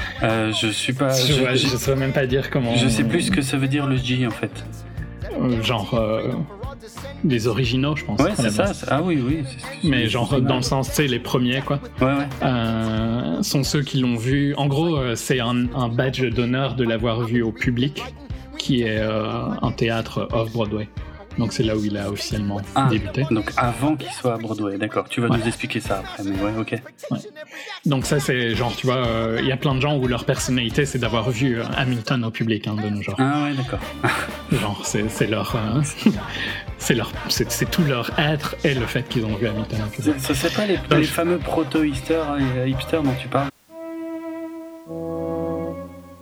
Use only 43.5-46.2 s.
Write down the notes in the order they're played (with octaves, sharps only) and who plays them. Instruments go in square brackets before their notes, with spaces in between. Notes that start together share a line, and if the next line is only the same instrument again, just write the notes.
[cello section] E4
[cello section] F2 C#4 C#5 [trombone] E3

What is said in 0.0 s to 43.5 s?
Je suis pas. je, Je, vois, je sais même pas dire comment. je sais plus ce que ça veut dire le J en fait. genre les originaux, je pense. Ouais, c'est ça. Ah oui, oui. Mais genre dans le sens, tu sais, les premiers, quoi. Ouais, ouais. euh, sont ceux qui l'ont vu. En gros, c'est un, un badge d'honneur de l'avoir vu au public, qui est euh, un théâtre off-Broadway. Donc c'est là où il a officiellement Ah, débuté. donc avant qu'il soit à Broadway, d'accord. Tu vas Ouais. nous expliquer ça après, mais ouais, ok. Donc ça c'est genre, tu vois, euh, il y a plein de gens où leur personnalité c'est d'avoir vu euh, Hamilton au public hein, de nos jours. Ah ouais, d'accord. Genre c'est c'est leur, euh, c'est leur, c'est, c'est tout leur être et le fait qu'ils ont vu Hamilton. C'est- Ce serait pas les, Non, les je- fameux proto-hipsters euh, hipsters dont tu parles